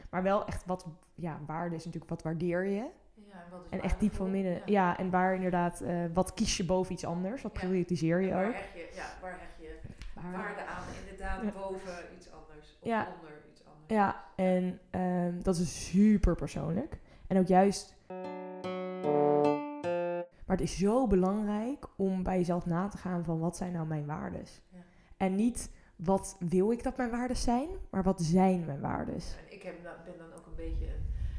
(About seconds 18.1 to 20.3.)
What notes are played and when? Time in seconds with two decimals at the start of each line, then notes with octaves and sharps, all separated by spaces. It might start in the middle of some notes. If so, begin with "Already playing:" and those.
Already playing: F#3
18.24 D4
18.64 F#3
19.04 D3 A#3
19.44 D4
19.84 F3